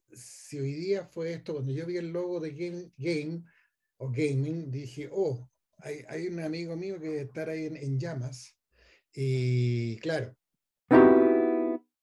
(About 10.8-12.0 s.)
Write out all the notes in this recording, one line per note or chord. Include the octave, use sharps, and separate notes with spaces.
B3 C4 D#4 E4 F#4 G4